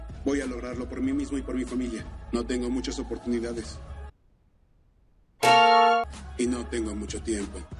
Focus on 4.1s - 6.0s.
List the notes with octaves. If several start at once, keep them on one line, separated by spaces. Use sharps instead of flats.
A#3 A4 A#4 C#6 F6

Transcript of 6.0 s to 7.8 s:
y no tengo mucho tiempo.